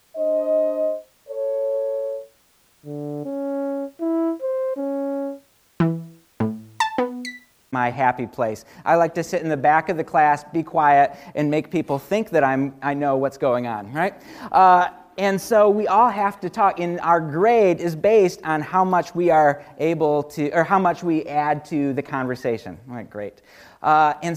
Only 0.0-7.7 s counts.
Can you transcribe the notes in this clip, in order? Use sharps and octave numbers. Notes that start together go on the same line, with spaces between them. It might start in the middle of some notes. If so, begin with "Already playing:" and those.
D4 C5 D#5
A4 C#5
D3
C#4
E4
C5
C#4
E3
A2
A5
B3
B6